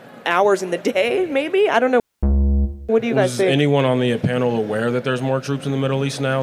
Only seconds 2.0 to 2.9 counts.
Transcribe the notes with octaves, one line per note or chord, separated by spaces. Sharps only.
C#2